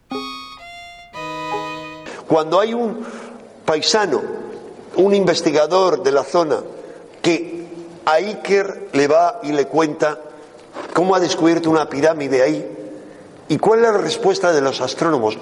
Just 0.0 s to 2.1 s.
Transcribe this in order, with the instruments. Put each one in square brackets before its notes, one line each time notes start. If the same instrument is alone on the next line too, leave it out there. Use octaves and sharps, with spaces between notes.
[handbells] C4 G#4 [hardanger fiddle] C#6 D#6
[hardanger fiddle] F5
[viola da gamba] D#3 D#5 [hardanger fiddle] B4 B5
[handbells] G#4 G#5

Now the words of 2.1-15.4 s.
cuando hay un paisano un investigador de la zona que a Iker le va y le cuenta cómo ha descubierto una pirámide ahí y cuál es la respuesta de los astrónomos.